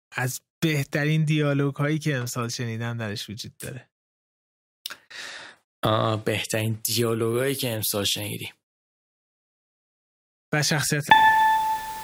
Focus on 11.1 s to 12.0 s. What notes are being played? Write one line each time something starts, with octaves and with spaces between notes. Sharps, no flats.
A5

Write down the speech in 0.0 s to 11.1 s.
از بهترین دیالوگ هایی که امسال شنیدم درش وجود داره. آه بهترین دیالوگ هایی که امسال شنیدیم. و شخصیت